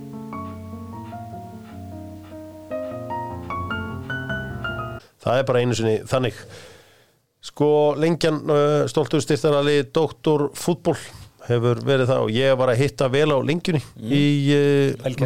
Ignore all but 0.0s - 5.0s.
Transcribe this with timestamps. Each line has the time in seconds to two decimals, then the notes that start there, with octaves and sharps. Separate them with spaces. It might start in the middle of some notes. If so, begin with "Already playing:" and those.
Already playing: C#3 A3
0.13 A3
0.33 F#2 C#6
0.53 F#2
0.72 A#3
0.93 A2 A#5
1.12 A2 F5
1.32 F#3 F5
1.52 A3
1.71 F#2
1.92 D#4
2.12 D#4
2.31 D#4
2.51 D#4
2.70 C4 D#5
2.91 A#2 D#5
3.10 A#2 A#5
3.30 F2
3.50 F#1 C#6
3.70 A3 F6
3.89 C3
4.09 C3 F#6
4.29 C2 F#6
4.50 A#2
4.64 A#2 F6
4.78 D#6